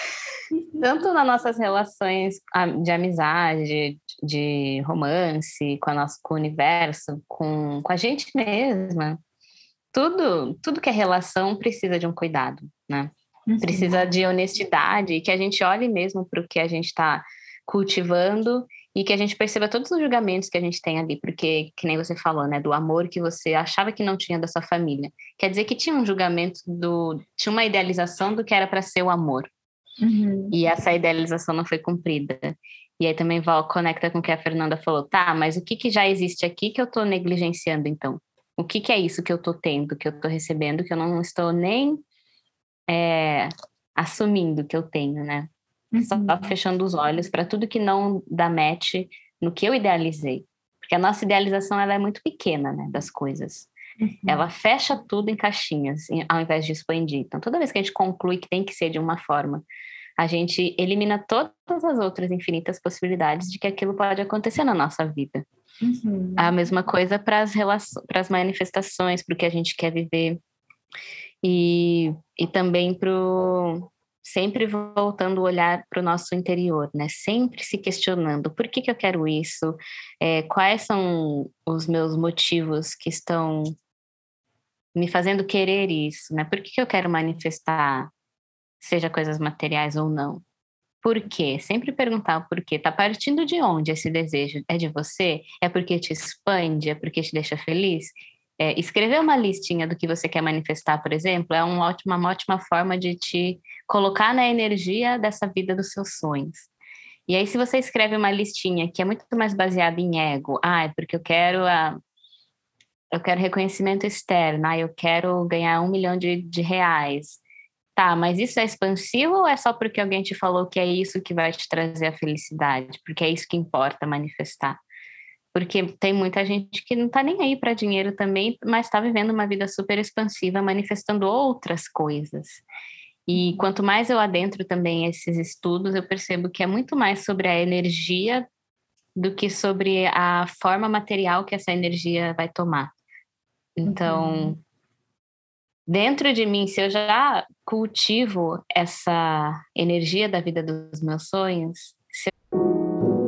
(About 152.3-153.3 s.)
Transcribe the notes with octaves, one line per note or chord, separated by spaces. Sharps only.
F3 G#3 D#4 F#4
A#2 G#3 B3 F#4 B4